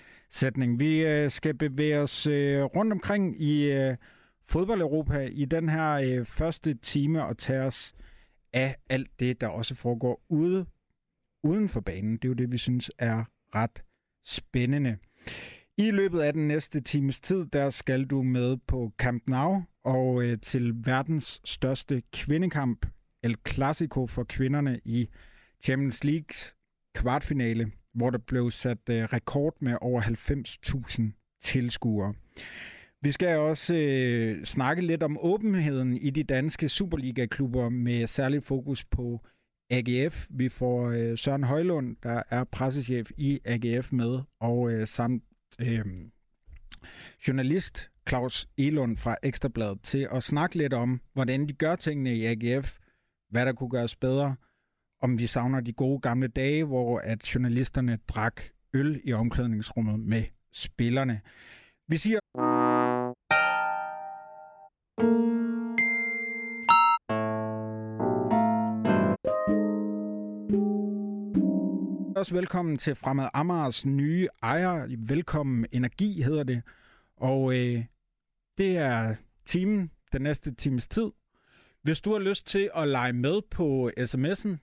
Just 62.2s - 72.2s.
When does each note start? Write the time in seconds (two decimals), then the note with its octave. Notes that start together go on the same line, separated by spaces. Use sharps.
62.37 B2 D#4
63.31 D#5 G5 A5 A#5 F6
64.98 A3 A#3
65.78 C7
66.69 A#5 E6
67.09 A2
68.00 B1 G4
68.31 A3 F5 A#5
68.85 B1 G2 E3 C5
69.25 C5 D#5
69.47 G#3 D#4 A4
70.49 G#3 G4
71.34 F#3 G3 C4 C#4 D#4 E4